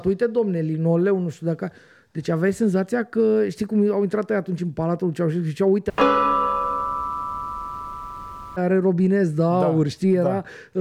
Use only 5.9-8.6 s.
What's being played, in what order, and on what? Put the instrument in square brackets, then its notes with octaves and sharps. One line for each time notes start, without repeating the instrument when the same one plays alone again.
[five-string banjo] G#3 C#4 B4 [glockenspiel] B5 D6 E6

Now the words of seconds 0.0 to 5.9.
Uite, domne, linoleu, nu știu dacă... Deci aveai senzația că, știi cum au intrat atunci în Palatul Ceaușescu și ziceau, uite,